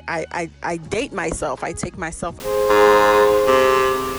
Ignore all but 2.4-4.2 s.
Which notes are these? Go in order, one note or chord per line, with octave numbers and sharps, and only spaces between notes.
G#4 C5
G#2
C3